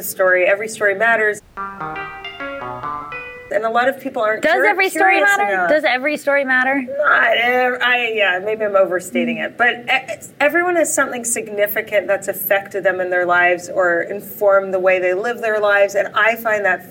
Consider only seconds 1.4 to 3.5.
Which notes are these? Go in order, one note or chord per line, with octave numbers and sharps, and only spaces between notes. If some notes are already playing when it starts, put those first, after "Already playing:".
G3
D#3
G4
F5
C#4
B2
D3
B4